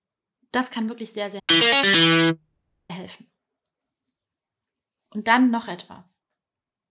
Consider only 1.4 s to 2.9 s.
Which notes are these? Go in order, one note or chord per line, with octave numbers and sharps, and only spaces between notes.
E3
A#3
C#4
G3
E3